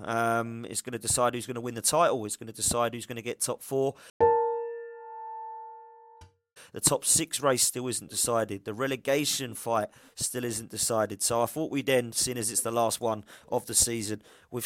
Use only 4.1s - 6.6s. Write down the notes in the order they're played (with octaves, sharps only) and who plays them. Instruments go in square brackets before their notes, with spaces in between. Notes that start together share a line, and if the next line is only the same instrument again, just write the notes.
[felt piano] A#4 A5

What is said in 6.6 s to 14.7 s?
The top six race still isn't decided. The relegation fight still isn't decided. So I thought we'd end, seeing as it's the last one of the season, with